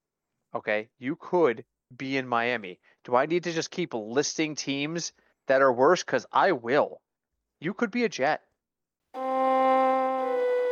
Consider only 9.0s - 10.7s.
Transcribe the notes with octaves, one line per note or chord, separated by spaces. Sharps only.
C4
B4